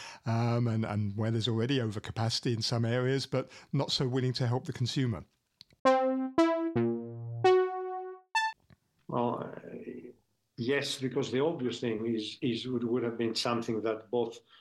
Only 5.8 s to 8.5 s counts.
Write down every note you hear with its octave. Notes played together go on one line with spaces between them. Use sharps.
C4
E4
A#2
F#4
A5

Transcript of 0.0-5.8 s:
um, and and where there's already overcapacity in some areas, but not so willing to help the consumer.